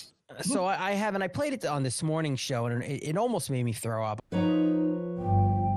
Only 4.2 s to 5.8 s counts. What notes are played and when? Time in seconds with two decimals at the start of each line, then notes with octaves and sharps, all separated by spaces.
4.32 F3 D#4 B4 C#5 A#5
5.18 G1 G5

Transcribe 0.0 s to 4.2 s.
So I, I haven't. I played it on this morning show, and it, it almost made me throw up.